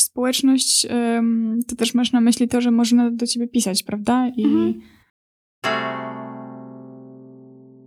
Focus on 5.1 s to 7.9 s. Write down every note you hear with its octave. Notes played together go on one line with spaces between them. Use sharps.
C3 G3 A3 F#4 G#4 F5